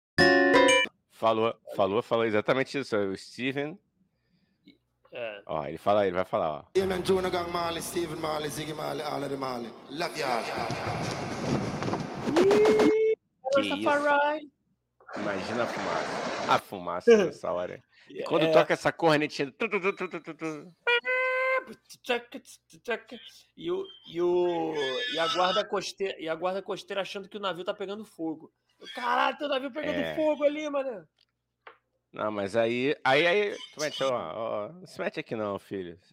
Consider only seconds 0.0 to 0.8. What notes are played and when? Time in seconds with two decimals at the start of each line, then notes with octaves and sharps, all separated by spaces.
0.18 C#4 F4 F#4 A6 A#6
0.54 B4 C5
0.68 D7 F#7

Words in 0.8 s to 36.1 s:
Falou, falou, falou exatamente isso. O Steven, é. Ó, ele fala, ele vai falar, ó. Ziggy Imagina a fumaça. A fumaça nessa hora. E quando é. toca essa cornetinha. E, o, e, o, e, a guarda costeira, e a guarda costeira achando que o navio tá pegando fogo. Caralho, tem o navio pegando é. fogo ali, mano. Não, mas aí. Aí, aí. Mete, ó, ó, não se mete aqui, não, filho.